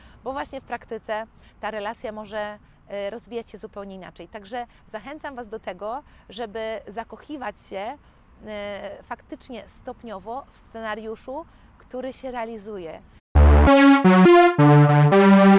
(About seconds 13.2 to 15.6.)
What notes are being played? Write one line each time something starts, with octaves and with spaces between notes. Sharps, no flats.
D2
C#4
F#3
F4
D3
D3
G3